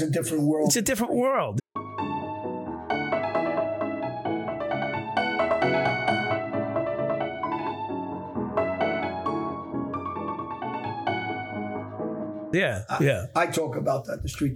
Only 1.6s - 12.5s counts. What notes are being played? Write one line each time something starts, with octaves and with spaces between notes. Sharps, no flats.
G#1 C#6
F#2 D3 G#3 A5
G#2
F#3 B3
E2
D3 A3 F#5
G#1 E5
G#5
G#2 E3 B3 E4 E5
D5
G#2 E5
G#3 C#4 E4 E5
B1 G#5
A2 E3 A3 E4 F#5
D2 E5
D5
C#3 G#3 F#5
F#5
A2 A5
G#3 B3 E4 F#5
E2 E5
E5
C#3 F#3 B3 F#5
G#5
B1 F#5
A2 G#3 F#5
A1 E5
A2 G#3 C#4 D5
C#2 E5
D5
C#3 E3 A3 D5
E5
E2 F#5
D3 A3 E4 B5
A5
G#5
G#1 A5
G#2 F#3 C#4
F#1
E2 B2 G#3
F#2 E5
E3 A3 D4 F#5
F#2 G#5
D3 A3 E4 C#6
F#1
E2 B2 G#3 C#4
F#2 D6
C#6
E3 G#3 D4 A5
C#6
E2 C#6
A5
B2 A3 C#4 F#5
A5
A1 G#5
A2 F#3 F#5
G#1
G#2 G#3
G#1
G#2 E3 A3
G#2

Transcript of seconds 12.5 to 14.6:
Yeah, yeah, I talk about that. The street